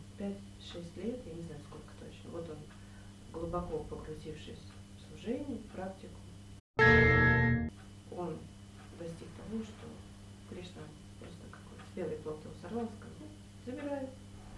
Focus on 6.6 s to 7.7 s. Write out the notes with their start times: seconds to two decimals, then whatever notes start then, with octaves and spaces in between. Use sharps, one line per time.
6.79 F1 D#2 B2 A#3 A4 G#6 A#6 C7